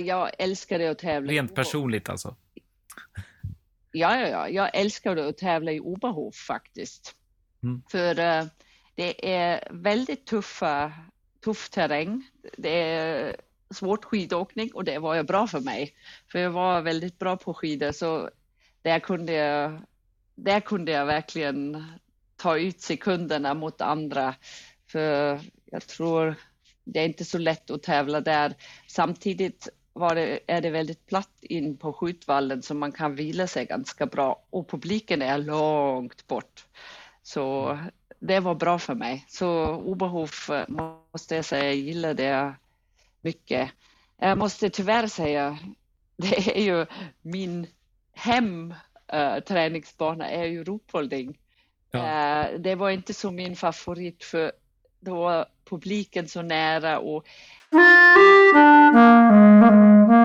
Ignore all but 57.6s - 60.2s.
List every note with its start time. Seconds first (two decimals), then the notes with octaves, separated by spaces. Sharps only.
57.72 D#4
57.77 F4
58.15 G4
58.53 D4
58.92 A#3
59.29 G#3
59.61 A#3
59.69 G#3
60.07 A#3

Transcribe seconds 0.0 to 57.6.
jag älskade att tävla. Rent personligt alltså? Ja, ja, ja. Jag älskade att tävla i Oberhof faktiskt. Mm. För uh, det är väldigt tuffa, tuff terräng. Det är svårt skidåkning och det var ju bra för mig. För jag var väldigt bra på skidor så där kunde jag, där kunde jag verkligen ta ut sekunderna mot andra. För jag tror det är inte så lätt att tävla där. Samtidigt det, är det väldigt platt in på skjutvallen så man kan vila sig ganska bra och publiken är långt bort. Så det var bra för mig. Så Oberhof måste jag säga, jag gillar det mycket. Jag måste tyvärr säga, det är ju min hem äh, träningsbana är ju Ruhpolding. Ja. Äh, det var inte så min favorit för då publiken så nära och